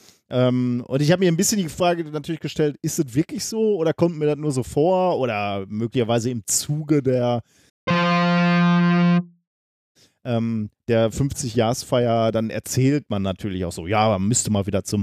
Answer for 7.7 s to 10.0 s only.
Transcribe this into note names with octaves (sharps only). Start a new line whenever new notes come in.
F3 C5